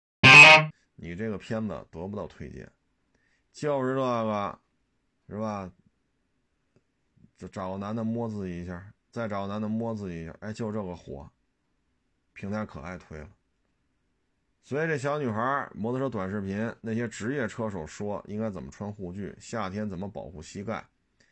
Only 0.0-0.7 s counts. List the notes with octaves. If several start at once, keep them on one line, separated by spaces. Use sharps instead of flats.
C3
D3
D#3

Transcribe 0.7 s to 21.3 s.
你这个片子得不到推荐，就是这个，是吧？就找个男的摸自己一下，再找个男的摸自己一下，哎，就这个火，平台可爱推了。所以这小女孩摩托车短视频，那些职业车手说应该怎么穿护具，夏天怎么保护膝盖，